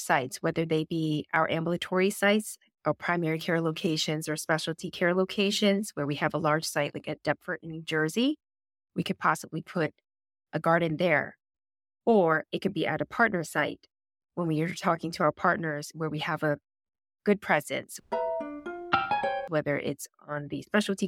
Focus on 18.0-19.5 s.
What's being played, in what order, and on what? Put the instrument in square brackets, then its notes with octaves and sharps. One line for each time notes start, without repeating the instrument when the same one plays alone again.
[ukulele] B4 E5 A#5
D4
F4
[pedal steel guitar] G5 E6 F6
[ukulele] C#5 A#5 [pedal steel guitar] G#5
[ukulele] C5 C#5 [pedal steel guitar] G5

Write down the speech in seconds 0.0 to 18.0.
sites, whether they be our ambulatory sites, our primary care locations or specialty care locations where we have a large site like at Deptford in New Jersey. We could possibly put a garden there, or it could be at a partner site when we are talking to our partners where we have a good presence,